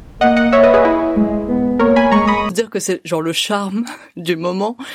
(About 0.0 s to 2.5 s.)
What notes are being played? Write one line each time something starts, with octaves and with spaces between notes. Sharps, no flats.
A#3 D#5 F#5
D#5 F#5
C#5 E5
B4 D#5
G#4 B4
E4
G#3
B3
A#3 A#4 C#5
G#5 B5
G#3 A#5 C#6
B5 D#6